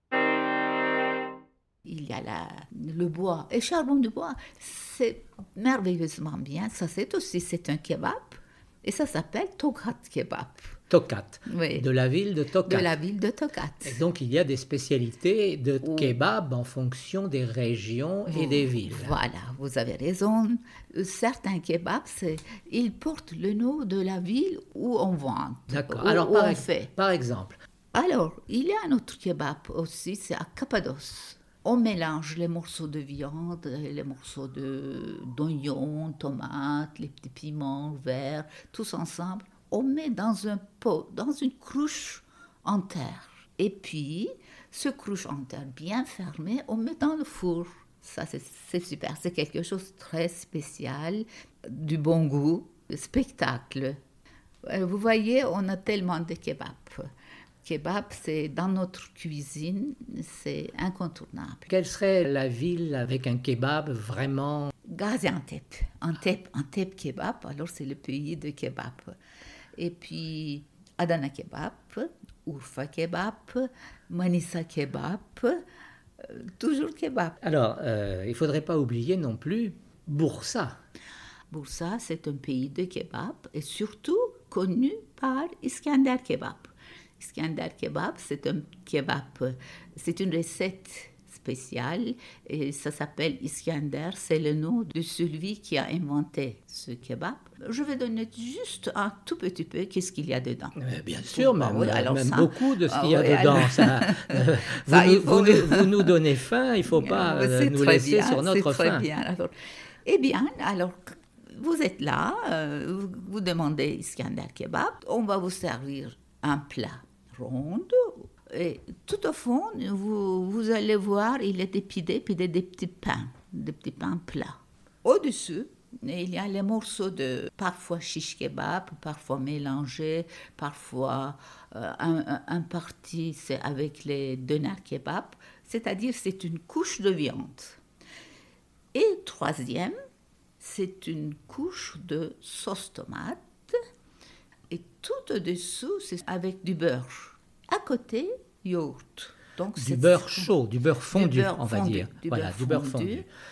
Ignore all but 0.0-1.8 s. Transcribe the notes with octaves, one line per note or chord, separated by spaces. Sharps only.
D#3 G3 C4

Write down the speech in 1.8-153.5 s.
il y a la, le bois et charbon de bois. C'est merveilleusement bien. Ça, c'est aussi c'est un kebab. Et ça s'appelle Tokat kebab. Tokat, de la ville de Tokat. De la ville de Tokat. Et donc il y a des spécialités de kebab en fonction des régions et des villes. Voilà, vous avez raison. Certains kebabs, ils portent le nom de la ville où on vend. D'accord. Alors par, fait. par exemple. Alors, il y a un autre kebab aussi, c'est à Cappadoce. On mélange les morceaux de viande, les morceaux d'oignons, tomates, les petits piments verts, tous ensemble on met dans un pot, dans une cruche en terre. Et puis, Ce cruche en terre bien fermé, on met dans le four. Ça, c'est super. C'est quelque chose de très spécial, du bon goût, spectacle. Euh, vous voyez, on a tellement de kebabs. Kebab, c'est dans notre cuisine, c'est incontournable. Quelle serait la ville avec un kebab vraiment Gaziantep. Antep, Antep kebab, alors c'est le pays de kebab. Et puis Adana kebab, Urfa kebab, Manisa kebab, euh, toujours kebab. Alors, euh, il ne faudrait pas oublier non plus Bursa. Bursa, c'est un pays de kebab et surtout connu par Iskandar kebab. Iskandar kebab, c'est un kebab, c'est une recette spéciale et ça s'appelle Iskandar, c'est le nom de celui qui a inventé ce kebab. Je vais donner juste un tout petit peu qu'est-ce qu'il y a dedans. bien sûr, même, même beaucoup de ce qu'il y a dedans. Ça, vous, nous, donnez faim, il ne faut pas euh, nous laisser sur notre faim. Très bien. eh bien, alors vous êtes là, euh, vous demandez Iskandar kebab, on va vous servir un plat ronde. Et tout au fond, vous, allez voir, il est épidé, puis des petits pains, des petits pains plats. Au-dessus, il y a les morceaux de parfois shish kebab, parfois mélangés, parfois euh, un, un, parti c'est avec les doner kebab, c'est-à-dire c'est une couche de viande. Et troisième, c'est une couche de sauce tomate. Et tout au-dessous, c'est avec du beurre. À côté, yaourt. Donc, du beurre chaud, du beurre fondu, on va dire. Du voilà, beurre du beurre fondu.